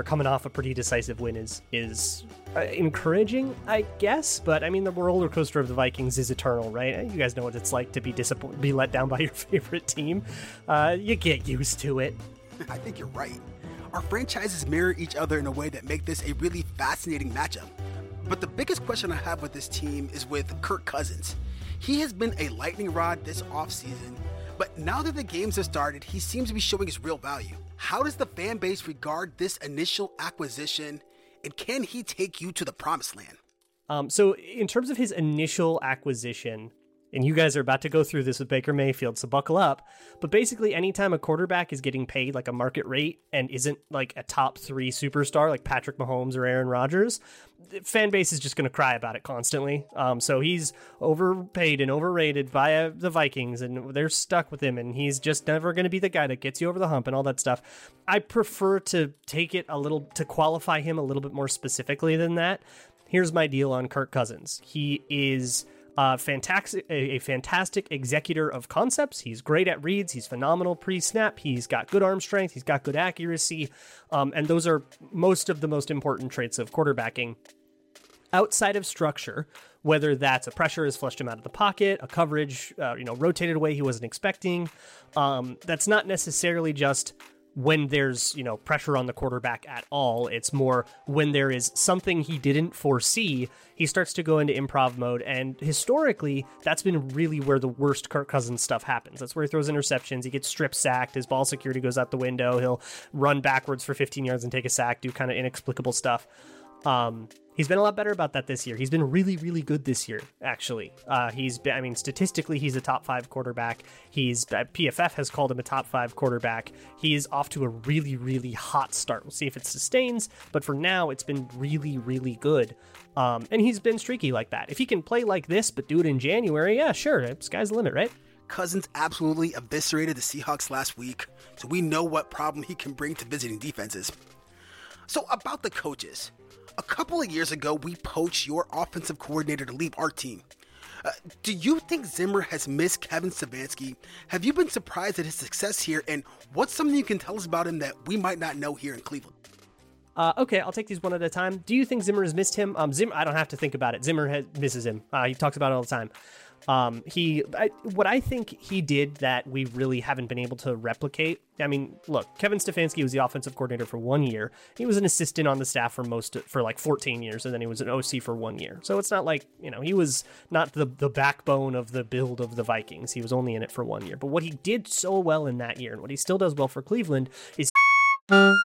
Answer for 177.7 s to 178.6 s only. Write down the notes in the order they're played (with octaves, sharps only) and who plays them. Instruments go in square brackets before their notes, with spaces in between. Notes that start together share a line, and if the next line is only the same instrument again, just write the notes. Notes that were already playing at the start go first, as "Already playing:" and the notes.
[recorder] C#6
[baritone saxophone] G3 [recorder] F6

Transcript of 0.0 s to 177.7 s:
coming off a pretty decisive win is is uh, encouraging, I guess. But I mean, the roller coaster of the Vikings is eternal, right? You guys know what it's like to be disappointed, be let down by your favorite team. Uh, you get used to it. I think you're right. Our franchises mirror each other in a way that make this a really fascinating matchup. But the biggest question I have with this team is with Kirk Cousins. He has been a lightning rod this offseason, but now that the games have started, he seems to be showing his real value. How does the fan base regard this initial acquisition, and can he take you to the promised land? Um, so, in terms of his initial acquisition, and you guys are about to go through this with Baker Mayfield, so buckle up. But basically, anytime a quarterback is getting paid like a market rate and isn't like a top three superstar like Patrick Mahomes or Aaron Rodgers, the fan base is just going to cry about it constantly. Um, so he's overpaid and overrated via the Vikings, and they're stuck with him, and he's just never going to be the guy that gets you over the hump and all that stuff. I prefer to take it a little to qualify him a little bit more specifically than that. Here's my deal on Kirk Cousins. He is uh, fantastic, a, a, fantastic executor of concepts. He's great at reads. He's phenomenal pre-snap. He's got good arm strength. He's got good accuracy, um, and those are most of the most important traits of quarterbacking. Outside of structure, whether that's a pressure has flushed him out of the pocket, a coverage, uh, you know, rotated away he wasn't expecting, um, that's not necessarily just when there's you know pressure on the quarterback at all it's more when there is something he didn't foresee he starts to go into improv mode. And historically that's been really where the worst kirk cousins stuff happens. That's where he throws interceptions he gets strip sacked his ball security goes out the window he'll run backwards for 15 yards and take a sack do kind of inexplicable stuff. Um, He's been a lot better about that this year. He's been really, really good this year, actually. Uh, he's been, I mean, statistically, he's a top five quarterback. He's, uh, PFF has called him a top five quarterback. He is off to a really, really hot start. We'll see if it sustains, but for now, it's been really, really good. Um, and he's been streaky like that. If he can play like this, but do it in January, yeah, sure, sky's the limit, right? Cousins absolutely eviscerated the Seahawks last week, so we know what problem he can bring to visiting defenses. So, about the coaches. A couple of years ago, we poached your offensive coordinator to leave our team. Uh, do you think Zimmer has missed Kevin Stefanski? Have you been surprised at his success here? And what's something you can tell us about him that we might not know here in Cleveland? Uh, okay, I'll take these one at a time. Do you think Zimmer has missed him? Um, Zimmer, I don't have to think about it. Zimmer has, misses him. Uh, he talks about it all the time. Um, he, I, what I think he did that we really haven't been able to replicate. I mean, look, Kevin Stefanski was the offensive coordinator for one year. He was an assistant on the staff for most for like 14 years, and then he was an OC for one year. So it's not like you know he was not the the backbone of the build of the Vikings. He was only in it for one year. But what he did so well in that year, and what he still does well for Cleveland, is